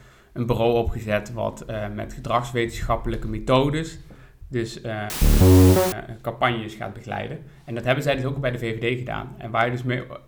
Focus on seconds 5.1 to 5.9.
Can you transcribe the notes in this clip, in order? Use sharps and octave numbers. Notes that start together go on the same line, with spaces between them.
D1
F#2
F#3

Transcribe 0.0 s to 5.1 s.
een bureau opgezet wat uh, met gedragswetenschappelijke methodes dus